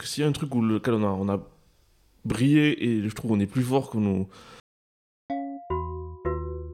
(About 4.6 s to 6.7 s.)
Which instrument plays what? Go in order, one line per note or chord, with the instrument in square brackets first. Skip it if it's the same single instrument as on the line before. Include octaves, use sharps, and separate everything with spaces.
[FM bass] C#4 [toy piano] F5
[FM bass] E2 [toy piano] F#4 B5
[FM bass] D#2 [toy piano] F4 F#4 B4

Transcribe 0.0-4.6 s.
que s'il y a un truc où lequel on a, on a brillé, et je trouve qu'on est plus fort que nos,